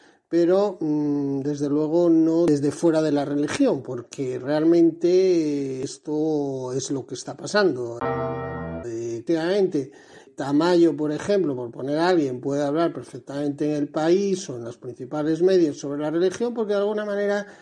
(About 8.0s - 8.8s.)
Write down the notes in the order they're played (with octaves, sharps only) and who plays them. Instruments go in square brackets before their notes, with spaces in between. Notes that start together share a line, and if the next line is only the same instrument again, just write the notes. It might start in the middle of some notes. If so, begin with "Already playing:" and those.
[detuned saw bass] E2 [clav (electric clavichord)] C3 [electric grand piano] A#4 E5